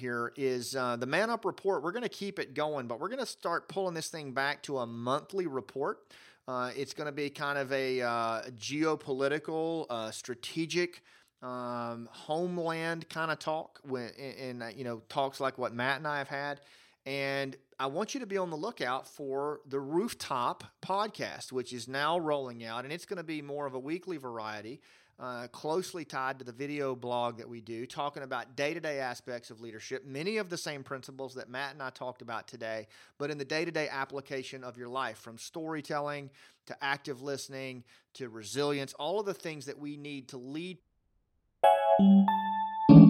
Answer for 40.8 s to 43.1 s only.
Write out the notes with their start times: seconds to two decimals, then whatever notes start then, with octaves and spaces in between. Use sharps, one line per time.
41.64 C#5 E5 F#5 G#5
41.99 G3
42.28 A5
42.89 D#3 E3 G#3 A3 C#4 D4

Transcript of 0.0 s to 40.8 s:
here is uh, the MannUp report. We're going to keep it going, but we're going to start pulling this thing back to a monthly report. Uh, it's going to be kind of a uh, geopolitical, uh, strategic um, homeland kind of talk when uh, you know talks like what Matt and I have had. And I want you to be on the lookout for the Rooftop podcast, which is now rolling out, and it's going to be more of a weekly variety uh, closely tied to the video blog that we do, talking about day to day aspects of leadership, many of the same principles that Matt and I talked about today, but in the day to day application of your life, from storytelling to active listening to resilience, all of the things that we need to lead